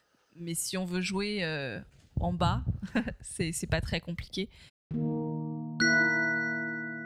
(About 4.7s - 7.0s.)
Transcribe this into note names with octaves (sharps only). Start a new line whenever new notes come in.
D#3 A#3
A#3 E4 F#6 B6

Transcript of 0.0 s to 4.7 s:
mais si on veut jouer en bas, c'est pas très compliqué.